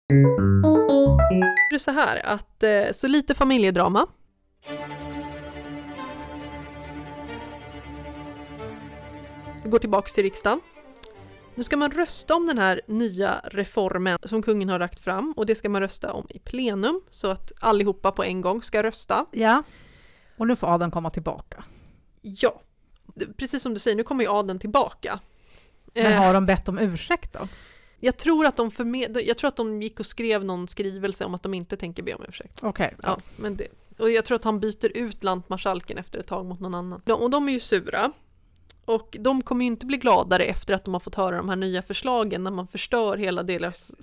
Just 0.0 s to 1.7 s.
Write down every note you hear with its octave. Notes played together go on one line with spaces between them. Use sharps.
C#3
B4
G2
D#4
A4
C#4
C#2
E5
F#3
G#5
B6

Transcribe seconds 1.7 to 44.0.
det så här att, eh, så lite familjedrama. Vi går tillbaks till riksdagen. Nu ska man rösta om den här nya reformen som kungen har lagt fram och det ska man rösta om i plenum så att allihopa på en gång ska rösta. Ja. Och nu får Adam komma tillbaka. Ja, precis som du säger, nu kommer ju adeln tillbaka. Men Eh, har de bett om ursäkt då? jag, tror att de förmed- jag tror att de gick och skrev någon skrivelse om att de inte tänker be om ursäkt. Okej. Ja, men det, och jag tror att han byter ut lantmarskalken efter ett tag mot någon annan. Och de är ju sura. Och de kommer ju inte bli gladare efter att de har fått höra de här nya förslagen när man förstör hela deras